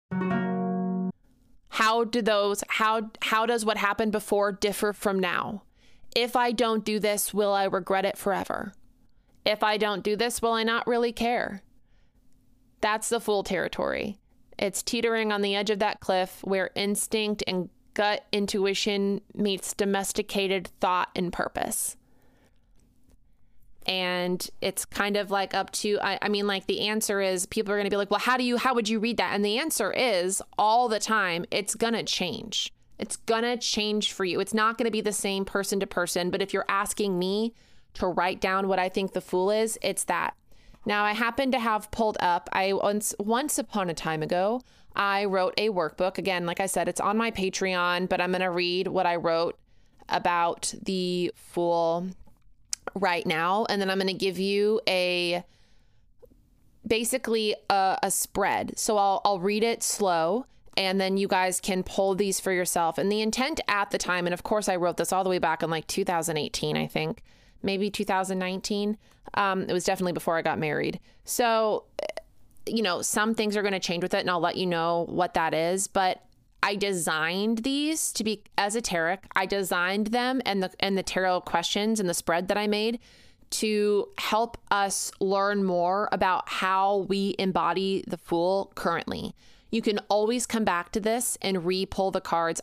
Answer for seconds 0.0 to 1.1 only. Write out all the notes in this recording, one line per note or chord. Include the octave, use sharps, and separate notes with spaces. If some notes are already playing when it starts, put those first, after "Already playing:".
F#3
F#4
A#3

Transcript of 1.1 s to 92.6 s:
How do those how how does what happened before differ from now? If I don't do this, will I regret it forever? If I don't do this, will I not really care? That's the fool territory. It's teetering on the edge of that cliff where instinct and gut intuition meets domesticated thought and purpose. And it's kind of like up to, I, I mean, like the answer is people are going to be like, well, how do you, how would you read that? And the answer is all the time, it's going to change. It's going to change for you. It's not going to be the same person to person. But if you're asking me to write down what I think the fool is, it's that. Now, I happen to have pulled up, I once, once upon a time ago, I wrote a workbook. Again, like I said, it's on my Patreon, but I'm going to read what I wrote about the fool right now. And then I'm going to give you a basically a, a spread. So I'll, I'll read it slow and then you guys can pull these for yourself. And the intent at the time, and of course, I wrote this all the way back in like 2018, I think, maybe 2019. Um, it was definitely before I got married. So, you know, some things are going to change with it, and I'll let you know what that is. But I designed these to be esoteric. I designed them and the and the tarot questions and the spread that I made to help us learn more about how we embody the fool currently. You can always come back to this and re pull the cards.